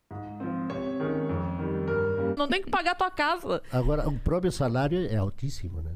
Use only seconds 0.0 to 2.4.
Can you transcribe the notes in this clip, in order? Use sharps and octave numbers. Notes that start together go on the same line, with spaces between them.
G#2
F3 C4
C3 C#5
D#3 G#3 C#4
F2
D#3 G3
G2 A#4
G3 A#3 C#4